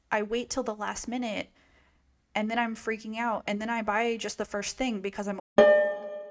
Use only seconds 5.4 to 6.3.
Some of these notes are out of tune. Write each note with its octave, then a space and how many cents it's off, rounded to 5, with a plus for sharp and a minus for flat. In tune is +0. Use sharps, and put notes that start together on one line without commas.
D5 +35 G#5 +0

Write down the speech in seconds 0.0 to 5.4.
I wait till the last minute and then I'm freaking out and then I buy just the first thing because I'm